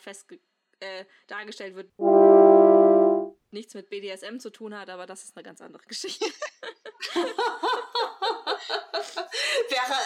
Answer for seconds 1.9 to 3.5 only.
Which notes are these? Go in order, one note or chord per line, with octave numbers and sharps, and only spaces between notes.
G3 E4 F4 G4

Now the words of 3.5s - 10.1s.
nichts mit BDSM zu tun hat, aber das ist eine ganz andere Geschichte. Wäre